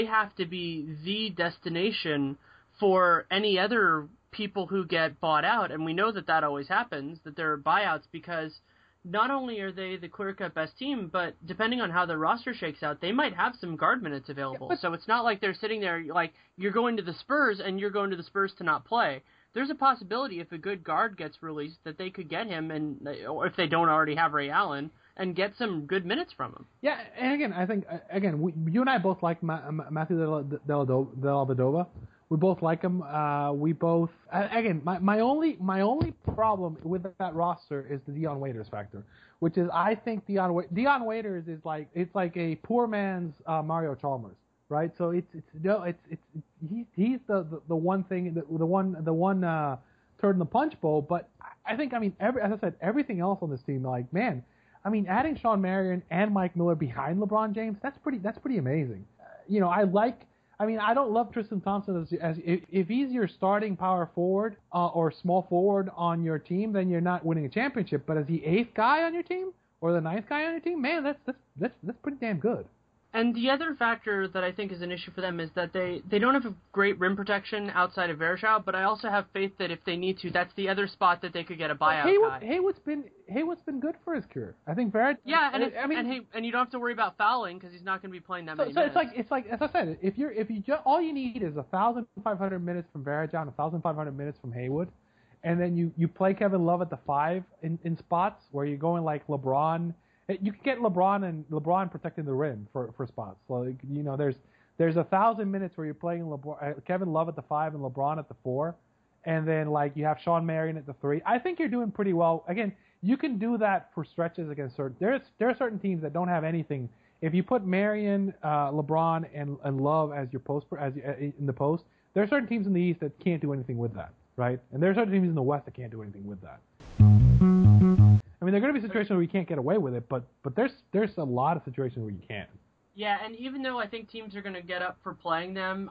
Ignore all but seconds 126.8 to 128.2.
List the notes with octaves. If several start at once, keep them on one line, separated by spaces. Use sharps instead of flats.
G#2
B1
F#3
G#2
F#3
G#2